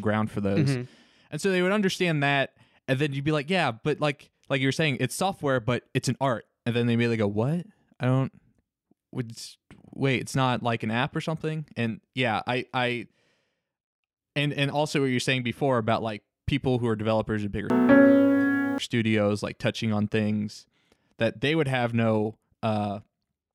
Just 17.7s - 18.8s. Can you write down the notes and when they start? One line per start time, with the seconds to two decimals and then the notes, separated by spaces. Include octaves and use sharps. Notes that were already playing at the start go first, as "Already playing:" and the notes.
Already playing: B2 F#3 A3 B3
17.89 C#4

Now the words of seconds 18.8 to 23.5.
studios like touching on things that they would have no uh